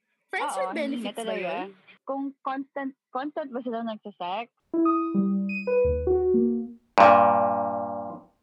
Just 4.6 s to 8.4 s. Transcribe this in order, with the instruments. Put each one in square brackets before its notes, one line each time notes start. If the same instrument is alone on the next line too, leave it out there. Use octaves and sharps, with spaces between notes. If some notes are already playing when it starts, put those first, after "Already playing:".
[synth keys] E4
D#6
G3
D#7
B4
D#2
F#4
A#3
[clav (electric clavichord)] G2 A#2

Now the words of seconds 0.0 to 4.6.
friends Oo, with benefits ba yun? Kung constant, constant ba sila nagsa-sex?